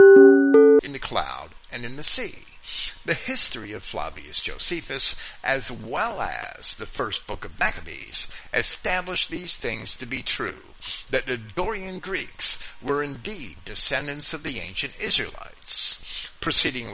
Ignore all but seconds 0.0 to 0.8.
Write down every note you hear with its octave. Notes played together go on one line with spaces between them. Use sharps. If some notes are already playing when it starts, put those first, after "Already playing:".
Already playing: G4 F#6
C#4
A4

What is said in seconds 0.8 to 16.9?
in the cloud and in the sea. The history of Flavius Josephus, as well as the first book of Maccabees, established these things to be true, that the Dorian Greeks were indeed descendants of the ancient Israelites. Proceeding